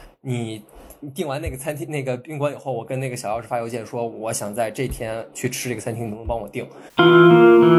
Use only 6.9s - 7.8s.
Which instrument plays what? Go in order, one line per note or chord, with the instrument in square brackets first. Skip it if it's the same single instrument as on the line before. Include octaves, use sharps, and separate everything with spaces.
[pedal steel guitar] E3 F4
A#3
E3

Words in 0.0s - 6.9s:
你你订完那个餐厅那个宾馆以后，我跟那个小钥匙发邮件说，我想在这天去吃这个餐厅，能不能帮我订？